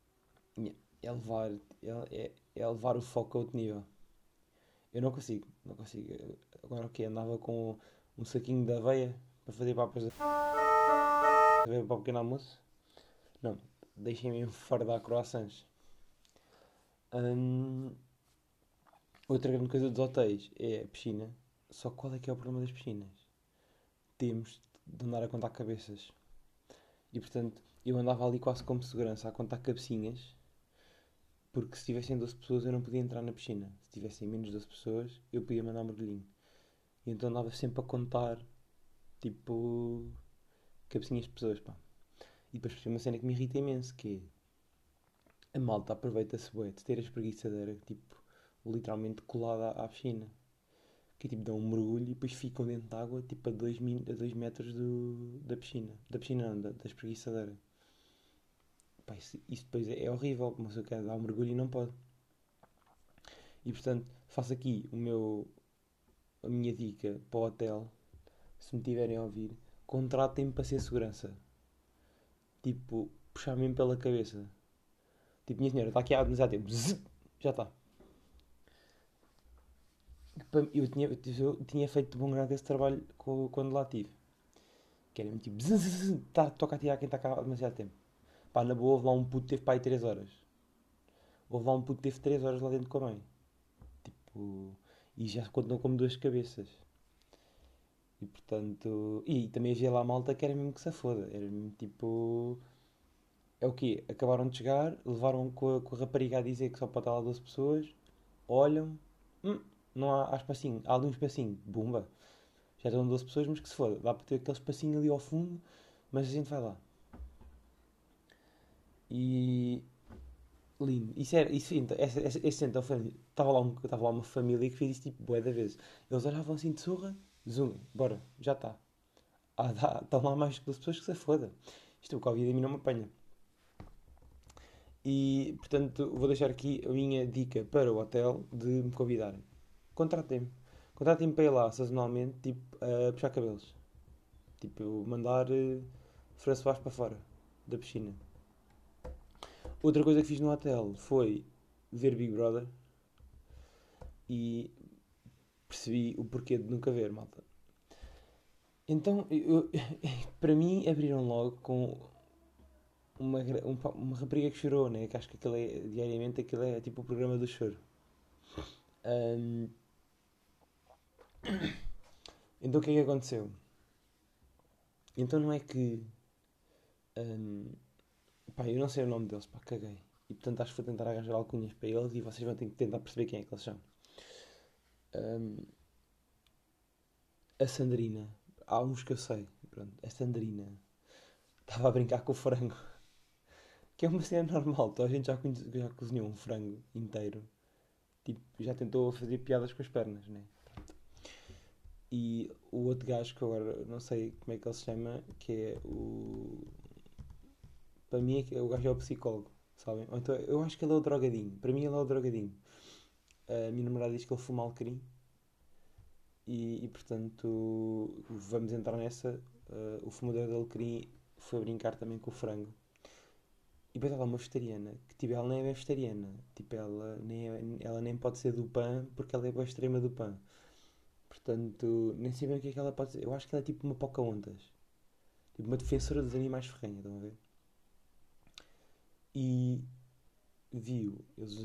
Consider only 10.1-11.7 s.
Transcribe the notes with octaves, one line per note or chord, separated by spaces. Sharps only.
D4
A4 D#5
D4
A4 D#5